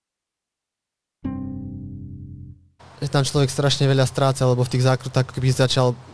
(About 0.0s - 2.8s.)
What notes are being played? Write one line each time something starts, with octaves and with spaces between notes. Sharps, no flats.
F1 G2 C4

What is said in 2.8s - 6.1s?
že tam človek strašne veľa stráca, lebo v tých zákrutách keby začal